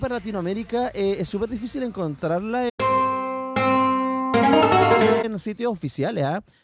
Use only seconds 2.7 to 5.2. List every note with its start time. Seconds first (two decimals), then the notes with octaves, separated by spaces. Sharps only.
2.80 C4
3.56 C4
4.34 A#3
4.43 C#4
4.53 D#4
4.62 A4
4.72 F#4
4.82 F4
4.91 A#3
5.01 A3